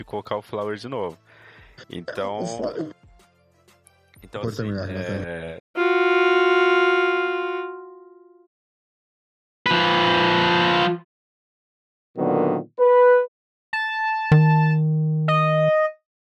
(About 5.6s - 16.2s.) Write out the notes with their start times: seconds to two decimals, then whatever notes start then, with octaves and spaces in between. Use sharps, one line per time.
5.76 F4 F#4
9.66 F3 B4
12.17 A#2 D3 D#3 F#3 B3
12.79 B4
13.73 A5
14.32 D#3
15.28 D#5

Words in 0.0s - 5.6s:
colocar o Flowers de novo. Então. Então, assim, é...